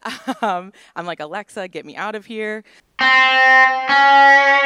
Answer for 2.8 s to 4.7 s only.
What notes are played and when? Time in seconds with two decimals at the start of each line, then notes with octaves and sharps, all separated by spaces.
3.01 C4
3.89 C#4